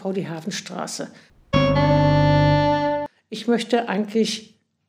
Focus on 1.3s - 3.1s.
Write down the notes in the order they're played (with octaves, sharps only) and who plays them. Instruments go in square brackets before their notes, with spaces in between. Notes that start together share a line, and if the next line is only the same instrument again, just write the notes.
[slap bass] G1 C4 [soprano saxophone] C#5
[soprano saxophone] D4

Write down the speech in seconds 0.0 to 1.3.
Pauli-Hafenstraße.